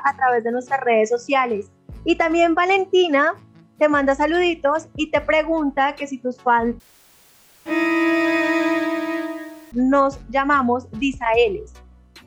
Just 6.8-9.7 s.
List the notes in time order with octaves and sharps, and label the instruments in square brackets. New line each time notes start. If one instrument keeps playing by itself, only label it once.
[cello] D#4 E4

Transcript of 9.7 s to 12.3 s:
nos llamamos Disaeles.